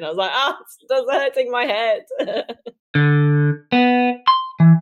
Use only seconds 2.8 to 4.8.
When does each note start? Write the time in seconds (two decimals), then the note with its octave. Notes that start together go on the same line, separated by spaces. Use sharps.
2.95 D3
3.72 B3
4.28 C6
4.60 E3